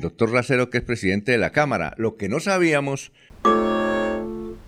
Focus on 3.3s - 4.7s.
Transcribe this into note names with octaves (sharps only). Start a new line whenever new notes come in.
C3 A3 D#4 F4 A4 C#5 D6